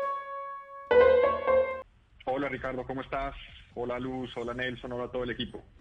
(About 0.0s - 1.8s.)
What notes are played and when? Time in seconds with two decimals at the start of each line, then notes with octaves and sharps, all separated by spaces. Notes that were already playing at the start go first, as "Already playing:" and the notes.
Already playing: C#5
0.91 B4
1.01 C5
1.23 C#5
1.47 C5